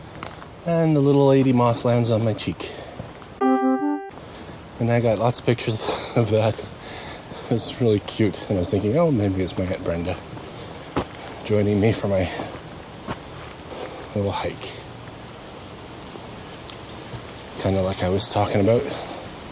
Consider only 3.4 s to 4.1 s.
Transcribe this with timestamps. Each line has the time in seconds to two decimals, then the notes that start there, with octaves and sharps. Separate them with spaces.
3.41 C4 G4
3.61 C4
3.80 D4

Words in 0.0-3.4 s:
And the little lady moth lands on my cheek